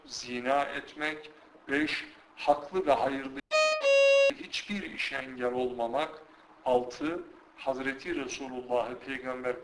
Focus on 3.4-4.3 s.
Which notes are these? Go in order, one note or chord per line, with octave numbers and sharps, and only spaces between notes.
D#5
C#5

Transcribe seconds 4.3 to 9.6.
hiçbir işe engel olmamak. Altı, Hazreti Resulullah'ı peygamber